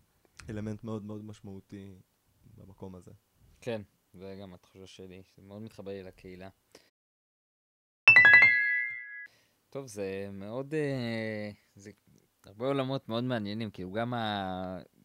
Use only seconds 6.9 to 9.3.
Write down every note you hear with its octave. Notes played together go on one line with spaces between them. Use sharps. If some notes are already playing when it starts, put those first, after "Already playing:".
E7
B6
G#6
B6
C7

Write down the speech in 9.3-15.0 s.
טוב, זה מאוד, אה, זה הרבה עולמות מאוד מעניינים, כאילו גם ה...